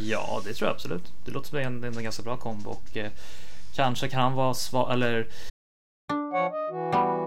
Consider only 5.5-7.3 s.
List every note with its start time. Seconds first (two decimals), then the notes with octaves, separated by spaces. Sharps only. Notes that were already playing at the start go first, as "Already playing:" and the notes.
6.09 D4
6.33 F3 C#5 F#5
6.51 D#5
6.69 E3 F#4
6.92 G3 B3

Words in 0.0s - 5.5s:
Ja, det tror jag absolut. Det låter som en, en ganska bra kombo och eh, Kanske kan han vara svar, eller